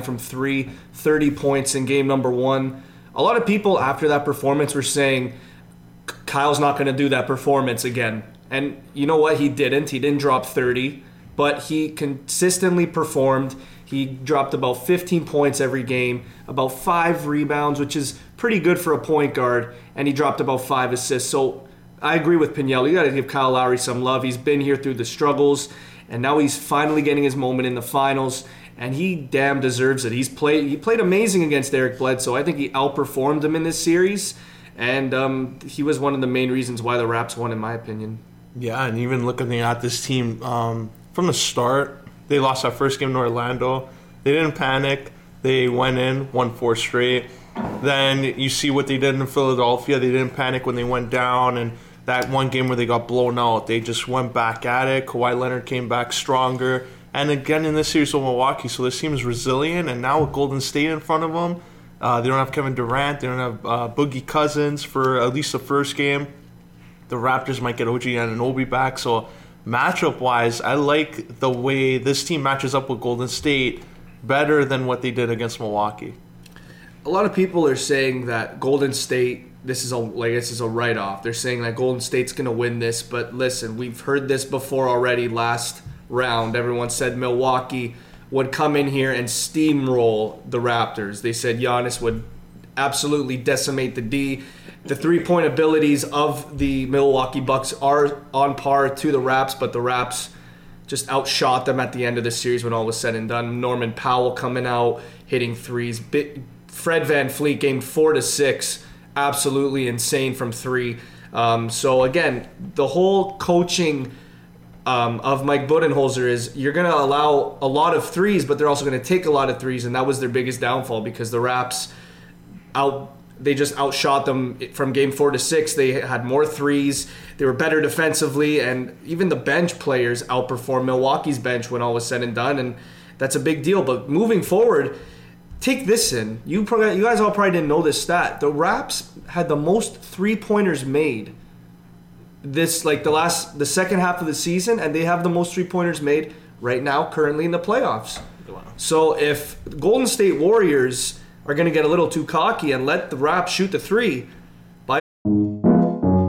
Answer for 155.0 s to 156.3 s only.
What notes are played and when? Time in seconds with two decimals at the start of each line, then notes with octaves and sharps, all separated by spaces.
155.25 G#2
155.64 F3 G#3 B3 F4
156.03 F#2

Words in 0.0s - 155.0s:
from 3, 30 points in game number one. A lot of people after that performance were saying, Kyle's not going to do that performance again. And you know what? He didn't. He didn't drop 30, but he consistently performed. He dropped about 15 points every game, about five rebounds, which is pretty good for a point guard, and he dropped about five assists. So I agree with Pagniello. You got to give Kyle Lowry some love. He's been here through the struggles, and now he's finally getting his moment in the finals, and he damn deserves it. He's played. He played amazing against Eric Bledsoe. I think he outperformed him in this series, and um, he was one of the main reasons why the Raps won, in my opinion. Yeah, and even looking at this team um, from the start, they lost that first game to Orlando. They didn't panic. They went in, won four straight. Then you see what they did in Philadelphia. They didn't panic when they went down, and that one game where they got blown out, they just went back at it. Kawhi Leonard came back stronger, and again in this series with Milwaukee. So this team is resilient, and now with Golden State in front of them, uh, they don't have Kevin Durant. They don't have uh, Boogie Cousins for at least the first game the Raptors might get OG Anunoby back. So matchup wise, I like the way this team matches up with Golden State better than what they did against Milwaukee. a lot of people are saying that Golden State this is a like this is a write off. They're saying that Golden State's going to win this, but listen, we've heard this before already last round. Everyone said Milwaukee would come in here and steamroll the Raptors. They said Giannis would absolutely decimate the D. The three point abilities of the Milwaukee Bucks are on par to the Raps, but the Raps just outshot them at the end of the series when all was said and done. Norman Powell coming out, hitting threes. Fred VanVleet game four to six, absolutely insane from three. Um, so again, the whole coaching um, of Mike Budenholzer is you're going to allow a lot of threes, but they're also going to take a lot of threes, and that was their biggest downfall because the Raps out they just outshot them from game four to six. They had more threes. They were better defensively, and even the bench players outperformed Milwaukee's bench when all was said and done, and that's a big deal. But moving forward, take this in. You probably, you guys all probably didn't know this stat. The Raps had the most three pointers made this like the last the second half of the season, and they have the most three pointers made right now currently in the playoffs. Wow. So if Golden State Warriors are going to get a little too cocky and let the Raps shoot the three, by